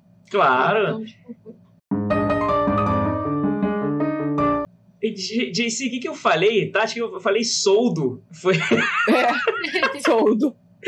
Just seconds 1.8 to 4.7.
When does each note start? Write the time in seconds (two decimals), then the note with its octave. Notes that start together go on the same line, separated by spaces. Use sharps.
1.91 G#2
2.10 A#1 D#5 D#6
2.29 A#1 D#5 D#6
2.41 C6
2.48 A#1 D5 D6
2.67 G#2 D5 D6
2.77 D#6
2.86 F2 D5 D6
3.05 D#4
3.24 D3
3.43 G#3
3.62 G#3
3.81 D3
4.00 D#4
4.19 D3
4.38 A#1 D5 D6